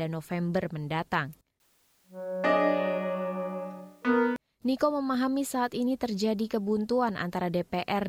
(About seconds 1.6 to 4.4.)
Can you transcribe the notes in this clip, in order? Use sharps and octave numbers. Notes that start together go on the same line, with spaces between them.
F#3
D4 G#4 D#5
B3 A#4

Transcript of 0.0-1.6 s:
November mendatang.